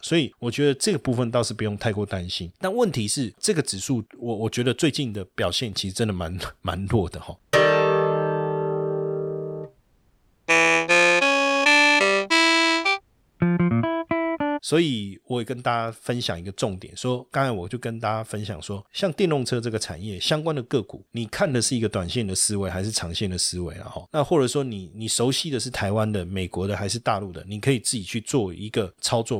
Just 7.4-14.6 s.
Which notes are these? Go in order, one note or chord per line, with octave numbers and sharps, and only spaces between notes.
D#3 G3 A4
E3
F3
C#4
D4
G3
E4
G4
F3
F3
A#2
E4
E4
D4